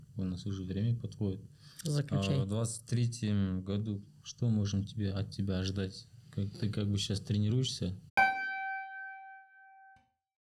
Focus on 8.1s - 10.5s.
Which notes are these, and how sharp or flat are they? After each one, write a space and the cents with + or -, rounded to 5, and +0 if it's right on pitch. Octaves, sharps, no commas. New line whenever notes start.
G5 -25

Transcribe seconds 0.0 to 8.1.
у нас уже время подходит. А Заключай. в 23 году что можем тебе от тебя ожидать? Как, ты как бы сейчас тренируешься